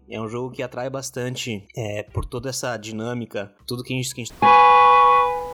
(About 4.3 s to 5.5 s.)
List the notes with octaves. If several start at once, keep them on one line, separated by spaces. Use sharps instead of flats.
B4 G#5 C#6